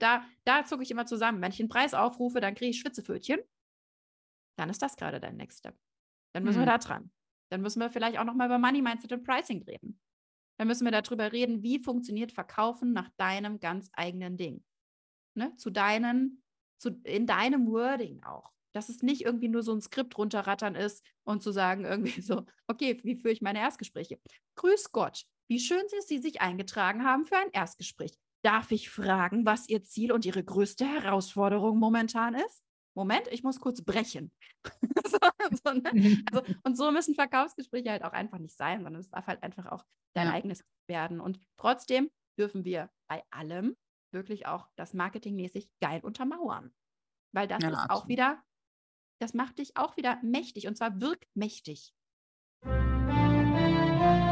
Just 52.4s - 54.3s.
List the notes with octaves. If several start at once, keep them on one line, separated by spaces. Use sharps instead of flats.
C2 A#2 F3 C4
C2 A#2 F3 D4
D2 D3 F3 E4
A#1 A#2 F3 F4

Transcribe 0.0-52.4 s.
Da, da zucke ich immer zusammen. Wenn ich den Preis aufrufe, dann kriege ich Schwitzefötchen. Dann ist das gerade dein Next Step. Dann müssen hm. wir da dran. Dann müssen wir vielleicht auch nochmal über Money Mindset und Pricing reden. Dann müssen wir darüber reden, wie funktioniert Verkaufen nach deinem ganz eigenen Ding. Ne? Zu deinen, zu, in deinem Wording auch. Dass es nicht irgendwie nur so ein Skript runterrattern ist und zu sagen, irgendwie so, okay, wie führe ich meine Erstgespräche? Grüß Gott, wie schön Sie sich eingetragen haben für ein Erstgespräch. Darf ich fragen, was Ihr Ziel und Ihre größte Herausforderung momentan ist? Moment, ich muss kurz brechen. so, so, ne? also, und so müssen Verkaufsgespräche halt auch einfach nicht sein, sondern es darf halt einfach auch dein ja. eigenes werden. Und trotzdem dürfen wir bei allem wirklich auch das marketingmäßig geil untermauern. Weil das ja, ist absolut. auch wieder, das macht dich auch wieder mächtig und zwar wirkmächtig.